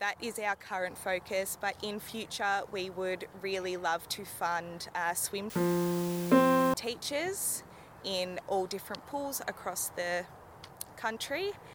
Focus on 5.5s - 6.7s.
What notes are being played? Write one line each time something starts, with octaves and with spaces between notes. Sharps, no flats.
F3
C4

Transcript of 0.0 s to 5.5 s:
that is our current focus. But in future, we would really love to fund uh, swim